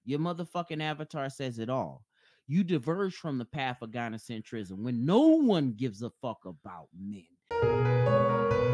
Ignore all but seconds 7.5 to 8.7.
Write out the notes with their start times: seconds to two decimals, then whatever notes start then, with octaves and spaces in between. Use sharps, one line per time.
7.51 A#4
7.62 B2 G#4
7.85 B4
8.06 G#3 B3 C#5
8.29 A#4
8.51 B2 B4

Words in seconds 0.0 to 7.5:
Your motherfucking avatar says it all. You diverge from the path of gynocentrism when no one gives a fuck about men.